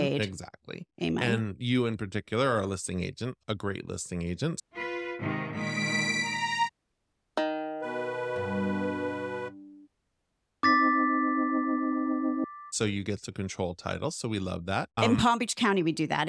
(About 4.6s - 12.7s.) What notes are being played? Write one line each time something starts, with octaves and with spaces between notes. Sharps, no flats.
F4 B4
G#2 C3 D#3
A#2 D#3 G#3 B6 D7
A#5
D#3
B2 B4
G2
C4 D#4 D6 A6 B6